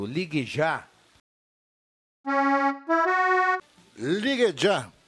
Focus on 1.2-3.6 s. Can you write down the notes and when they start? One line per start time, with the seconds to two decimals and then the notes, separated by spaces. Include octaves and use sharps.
2.27 C#4
2.89 E4
3.06 F#4